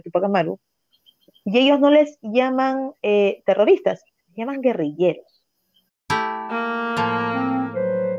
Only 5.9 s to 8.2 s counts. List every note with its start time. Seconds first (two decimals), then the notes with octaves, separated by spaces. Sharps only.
6.10 A3 E4 G4
6.50 A#3
6.97 A2 F3
7.34 C4
7.74 F#3 B4 C5